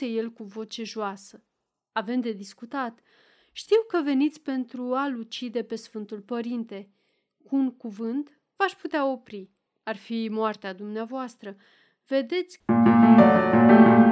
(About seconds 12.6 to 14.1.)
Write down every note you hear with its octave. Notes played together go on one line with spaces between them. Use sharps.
A#2
A#2
A3
F#3 D5
F#3
A#2
A3 G4
A#2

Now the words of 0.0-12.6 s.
el cu voce joasă. Avem de discutat. Știu că veniți pentru a-l ucide pe Sfântul Părinte. Cu un cuvânt v-aș putea opri. Ar fi moartea dumneavoastră. Vedeți